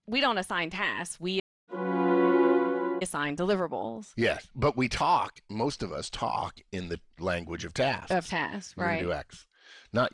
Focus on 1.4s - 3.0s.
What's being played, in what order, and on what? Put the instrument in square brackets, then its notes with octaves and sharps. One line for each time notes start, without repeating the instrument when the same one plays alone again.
[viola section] F#3 C#4 F4 B4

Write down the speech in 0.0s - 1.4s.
we don't assign tasks, we